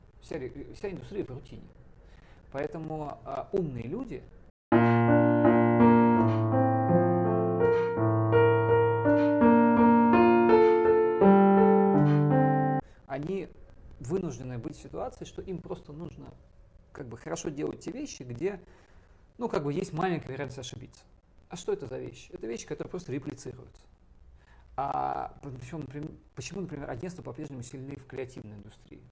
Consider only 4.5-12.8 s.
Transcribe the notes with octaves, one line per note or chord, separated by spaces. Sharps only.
A#2
D4
A#2
A#3
A2
C4
F3
A3
A#4
A2
A#4
A#4
D4
A#3
A#3
F4
A4
A4
G3
A4
D3
C4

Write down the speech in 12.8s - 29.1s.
они вынуждены быть в ситуации, что им просто нужно как бы хорошо делать те вещи, где, ну, как бы есть маленькая вероятность ошибиться. А что это за вещи? Это вещи, которые просто реплицируются. А причем, например, почему, например, агентства по-прежнему сильны в креативной индустрии?